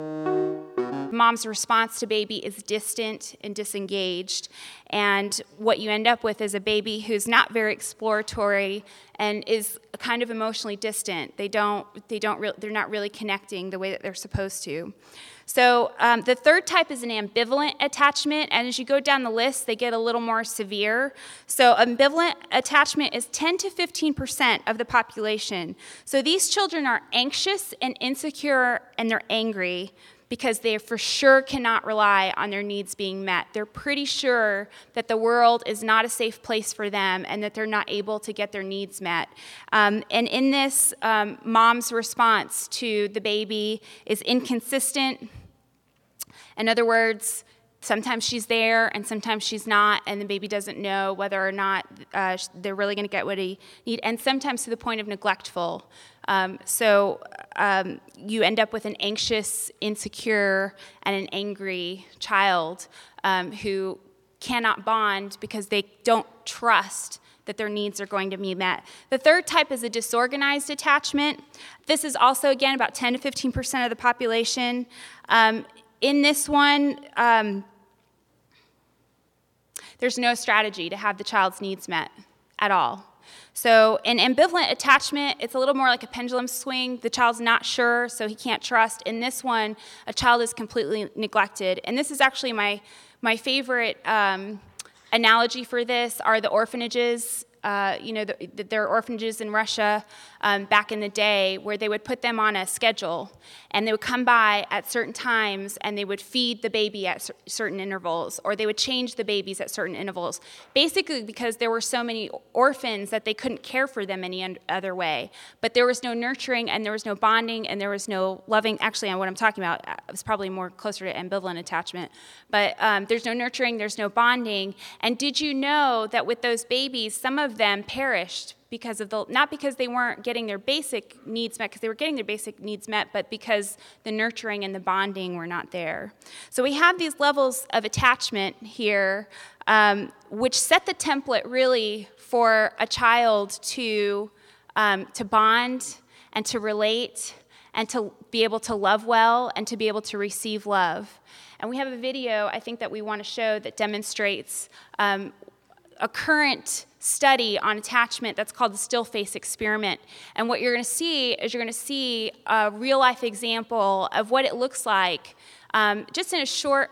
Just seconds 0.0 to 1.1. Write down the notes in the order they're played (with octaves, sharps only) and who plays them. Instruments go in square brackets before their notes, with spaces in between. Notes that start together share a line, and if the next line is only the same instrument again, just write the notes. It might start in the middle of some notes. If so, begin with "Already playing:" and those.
Already playing: [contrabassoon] D#3
[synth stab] F#4
[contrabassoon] B2 [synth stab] F#4
[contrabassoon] C#3